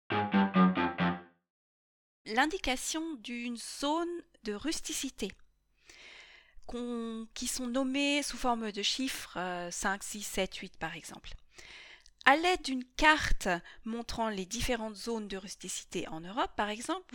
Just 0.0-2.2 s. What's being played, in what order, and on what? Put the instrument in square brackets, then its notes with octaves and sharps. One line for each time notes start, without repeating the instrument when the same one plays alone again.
[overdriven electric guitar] G#2
G2
F#2
F2
F2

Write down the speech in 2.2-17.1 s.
l'indication d'une zone de rusticité qui sont nommées sous forme de chiffres 5, 6, 7, 8 par exemple. À l'aide d'une carte montrant les différentes zones de rusticité en Europe, par exemple,